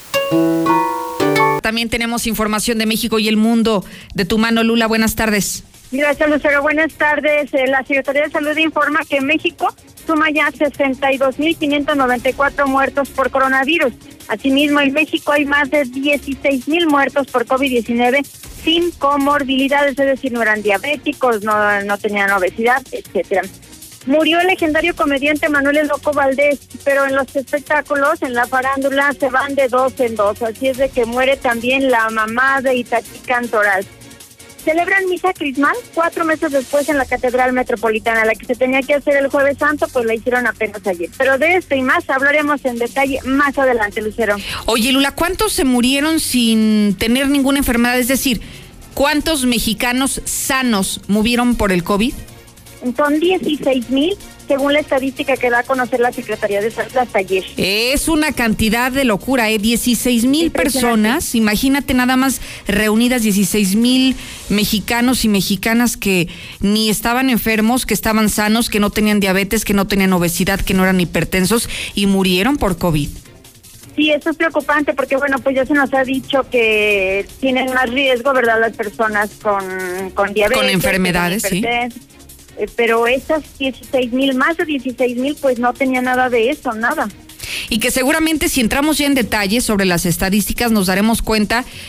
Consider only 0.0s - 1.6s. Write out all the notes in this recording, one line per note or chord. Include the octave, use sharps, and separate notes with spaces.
C#5 F7
E3
F4 B4 A#5 C#6
D3 G4 D5
A4 C#6 C#7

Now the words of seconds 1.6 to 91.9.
También tenemos información de México y el mundo. De tu mano, Lula, buenas tardes. Gracias, Lucero. Buenas tardes. Eh, la Secretaría de Salud informa que México suma ya 62.594 muertos por coronavirus. Asimismo, en México hay más de 16.000 muertos por COVID-19 sin comorbilidades, es decir, no eran diabéticos, no, no tenían obesidad, etcétera. Murió el legendario comediante Manuel Loco Valdés, pero en los espectáculos, en la farándula, se van de dos en dos. Así es de que muere también la mamá de Itatí Cantoral celebran misa crismal cuatro meses después en la Catedral Metropolitana. La que se tenía que hacer el Jueves Santo, pues la hicieron apenas ayer. Pero de esto y más hablaremos en detalle más adelante, Lucero. Oye, Lula, ¿cuántos se murieron sin tener ninguna enfermedad? Es decir, ¿cuántos mexicanos sanos murieron por el COVID? Son 16 mil según la estadística que da a conocer la Secretaría de Salud hasta ayer. Es una cantidad de locura, ¿eh? 16 mil personas, imagínate nada más reunidas 16 mil mexicanos y mexicanas que ni estaban enfermos, que estaban sanos, que no tenían diabetes, que no tenían obesidad, que no eran hipertensos y murieron por COVID. Sí, eso es preocupante porque, bueno, pues ya se nos ha dicho que tienen más riesgo, ¿verdad? Las personas con, con diabetes. Con enfermedades, sí eh, pero esas 16 mil, más de 16 mil, pues no tenía nada de eso, nada. Y que seguramente si entramos ya en detalles sobre las estadísticas nos daremos cuenta